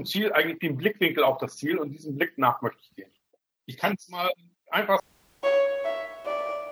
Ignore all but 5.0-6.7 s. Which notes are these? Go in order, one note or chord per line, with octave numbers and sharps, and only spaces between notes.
C#5
E5
D5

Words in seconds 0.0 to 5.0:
Ziel eigentlich den Blickwinkel auf das Ziel und diesen Blick nach möchte ich gehen. Ich kann es mal einfach